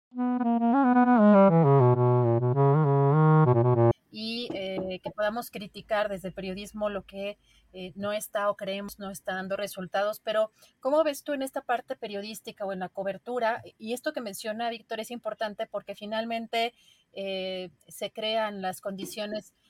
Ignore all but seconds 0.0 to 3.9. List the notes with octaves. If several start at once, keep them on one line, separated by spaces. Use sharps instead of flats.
B3
B3
A#3
A#3
C#4
B3
B3
B3
G#3
G3
E3
C#3
B2
B2
A#2
B2
C#3
D#3
C#3
D#3
B2
A#2
B2
A#2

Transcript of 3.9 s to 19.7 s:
y eh, que podamos criticar desde el periodismo lo que eh, no está o creemos no está dando resultados, pero ¿cómo ves tú en esta parte periodística o en la cobertura? Y esto que menciona Víctor es importante porque finalmente eh, se crean las condiciones